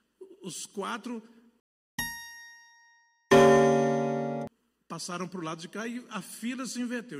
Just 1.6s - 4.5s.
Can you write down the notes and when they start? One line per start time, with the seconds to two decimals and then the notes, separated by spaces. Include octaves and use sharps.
1.99 A#5
3.31 D3 A#3 C#4 G4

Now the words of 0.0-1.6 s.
os quatro